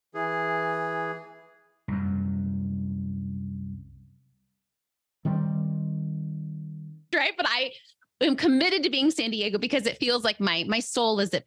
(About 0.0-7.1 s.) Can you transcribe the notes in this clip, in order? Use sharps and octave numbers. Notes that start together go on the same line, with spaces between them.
E3 G#4
C2 F#2
D#3 G3 C4